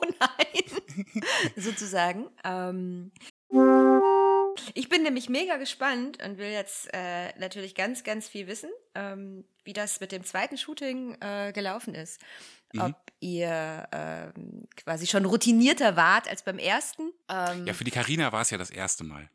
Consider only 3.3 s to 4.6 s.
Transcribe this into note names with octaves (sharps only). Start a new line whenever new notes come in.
C4 G4
A#5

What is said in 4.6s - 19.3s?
ich bin nämlich mega gespannt und will jetzt äh, natürlich ganz, ganz viel wissen, ähm, wie das mit dem zweiten Shooting äh, gelaufen ist. Mhm. Ob ihr ähm, quasi schon routinierter wart als beim ersten. Ähm, Ja, für die Karina war es ja das erste Mal.